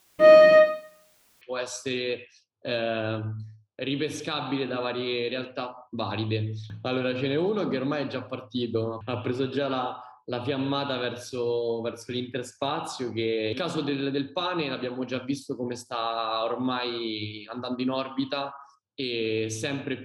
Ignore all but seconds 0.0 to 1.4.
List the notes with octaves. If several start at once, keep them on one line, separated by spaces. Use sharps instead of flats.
D#5